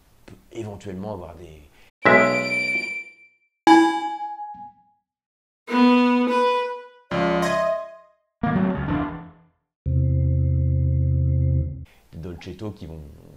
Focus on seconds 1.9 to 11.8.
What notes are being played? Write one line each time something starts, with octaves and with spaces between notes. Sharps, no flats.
B1 G#3 E5 D7
E4 G#5
B3
B4
C#2 F3 D5
D#5 E5 C6 G#6
D#3 A#3
D2 F#3 A3 C4
C#2 C#3
E1 E3 D4
E2 C3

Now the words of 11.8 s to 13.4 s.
Dolcetto qui vont,